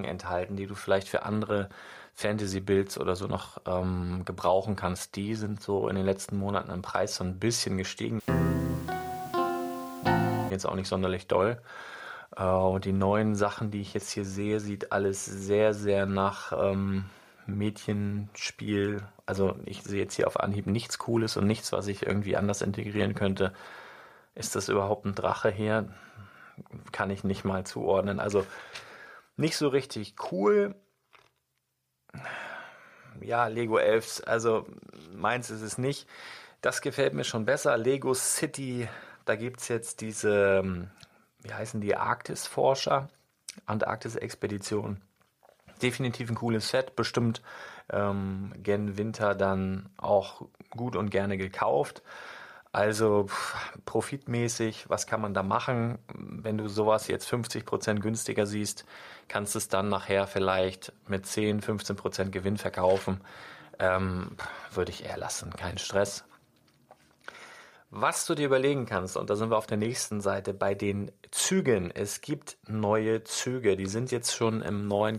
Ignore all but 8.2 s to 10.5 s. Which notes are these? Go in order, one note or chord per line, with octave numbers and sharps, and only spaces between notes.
E2 C3
F#4 F#5
C4 F4
A1 C4 F4 F#5 A5 A#5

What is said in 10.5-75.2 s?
jetzt auch nicht sonderlich doll. Äh, die neuen Sachen, die ich jetzt hier sehe, sieht alles sehr, sehr nach ähm, Mädchenspiel. Also ich sehe jetzt hier auf Anhieb nichts Cooles und nichts, was ich irgendwie anders integrieren könnte. Ist das überhaupt ein Drache hier? Kann ich nicht mal zuordnen. Also nicht so richtig cool. Ja, Lego Elves, also meins ist es nicht. Das gefällt mir schon besser. Lego City, da gibt es jetzt diese, wie heißen die, Arktis-Forscher, Antarktis-Expedition. Definitiv ein cooles Set, bestimmt ähm, gen Winter dann auch gut und gerne gekauft. Also profitmäßig, was kann man da machen? Wenn du sowas jetzt 50 Prozent günstiger siehst, kannst du es dann nachher vielleicht mit 10, 15 Prozent Gewinn verkaufen. Ähm, würde ich eher lassen, kein Stress. Was du dir überlegen kannst, und da sind wir auf der nächsten Seite bei den Zügen. Es gibt neue Züge, die sind jetzt schon im neuen